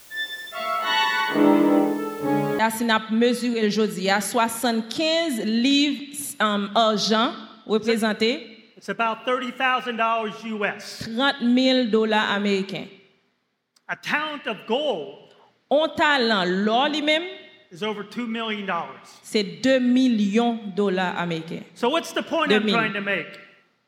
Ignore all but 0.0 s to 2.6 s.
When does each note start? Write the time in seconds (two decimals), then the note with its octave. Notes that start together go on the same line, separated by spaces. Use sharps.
0.12 A6
0.53 E5 F5 C#6
0.83 A5 B5 C#6 F#6 A#6
1.31 D#3 E3 G#3 D4 E4
1.82 A4
2.21 D3 G#3 C#4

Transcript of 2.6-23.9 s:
a, si n'a mesuré le jodi a, 75 livres um, argent représenté it's about $30,000 US. 30 000 dollars américains. A talent of gold Un talent, l'or lui-même, is over $2 million. c'est 2 millions de dollars américains. So what's the point I'm trying to make?